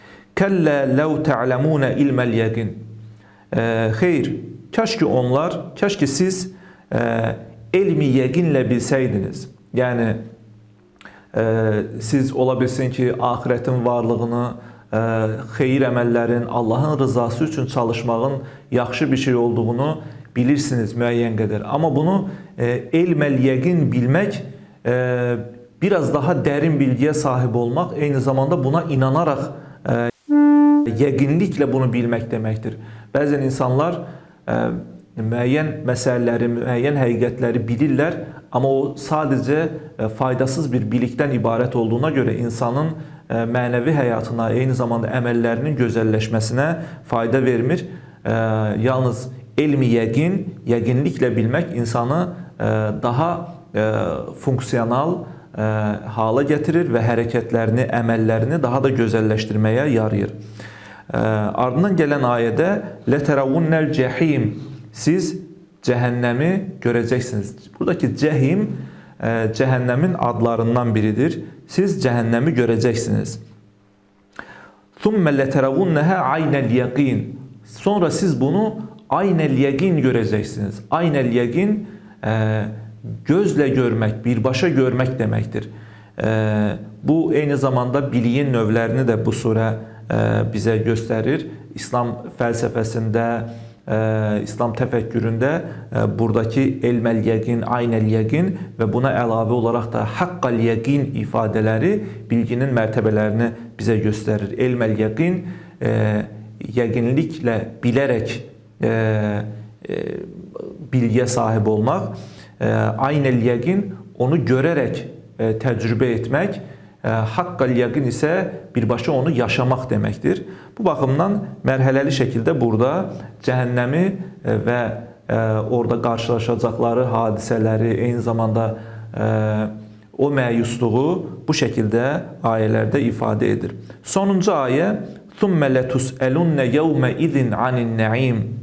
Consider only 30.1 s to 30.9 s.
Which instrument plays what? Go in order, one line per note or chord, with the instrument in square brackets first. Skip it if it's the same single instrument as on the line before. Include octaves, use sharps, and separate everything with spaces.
[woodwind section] D4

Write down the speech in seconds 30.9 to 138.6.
yəqinliklə bunu bilmək deməkdir. Bəzən insanlar e, müəyyən məsələləri, müəyyən həqiqətləri bilirlər, amma o sadəcə e, faydasız bir bilikdən ibarət olduğuna görə insanın mənəvi həyatına, eyni zamanda əməllərinin gözəlləşməsinə fayda vermir. Yalnız elmi yəqin, yəqinliklə bilmək insanı daha funksiyonal e, e, hala gətirir və hərəkətlərini, əməllərini daha da gözəlləşdirməyə yarayır. E, ardından gələn ayədə lətəravunəl cəhim siz cəhənnəmi görəcəksiniz. Buradakı cəhim e, cəhənnəmin adlarından biridir. Siz cəhənnəmi görəcəksiniz. Thumma lətəravunəha aynəl yəqin. Sonra siz bunu aynəl yəqin görəcəksiniz. Aynəl yəqin e, gözlə görmək, birbaşa görmək deməkdir. E, bu eyni zamanda biliyin növlərini də bu surə e, bizə göstərir. İslam fəlsəfəsində, e, İslam təfəkküründə e, buradakı elməl yəqin, aynel yəqin və buna əlavə olaraq da haqqal yəqin ifadələri bilginin mərtəbələrini bizə göstərir. Elməl yəqin e, yəqinliklə bilərək bilgiyə sahib olmaq, aynəl yəqin onu görərək e, təcrübə etmək, e, haqqal yəqin isə birbaşa onu yaşamaq deməkdir. Bu baxımdan mərhələli şəkildə burada cəhənnəmi e, və orada qarşılaşacaqları hadisələri, eyni zamanda o məyusluğu bu şəkildə ayələrdə ifadə edir. Sonuncu ayə: "Thumma latus'alunna yawma idin anin-na'im"